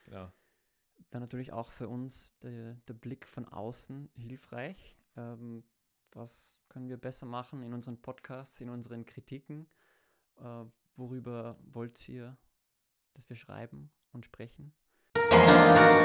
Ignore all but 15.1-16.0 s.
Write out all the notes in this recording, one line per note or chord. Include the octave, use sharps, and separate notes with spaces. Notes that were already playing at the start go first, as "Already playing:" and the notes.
A#4
E2 F3 G#3 A#3 B3 C6
D4 D#4 F4 G#4
F#4 A#4 D5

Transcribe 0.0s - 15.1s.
Genau. Wäre natürlich auch für uns der, der Blick von außen hilfreich. Ähm, was können wir besser machen in unseren Podcasts, in unseren Kritiken? Äh, worüber wollt ihr, dass wir schreiben und sprechen?